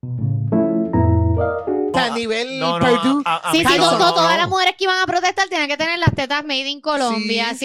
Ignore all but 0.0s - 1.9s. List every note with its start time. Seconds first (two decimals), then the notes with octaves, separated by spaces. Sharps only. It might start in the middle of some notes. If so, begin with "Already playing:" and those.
0.03 B2
0.19 A2 C#3
0.52 F3 A3 C#4 E4
0.93 F2 A2 B3 E4 A#5
1.37 A#4 D5 D#5 F5
1.67 D4 F#4 G#4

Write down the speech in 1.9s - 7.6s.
O sea, a nivel no, no, Purdue. a- a Sí, mí sí, no, no, to- todas no. las mujeres que iban a protestar tienen que tener las tetas made in Colombia, Sí, sí.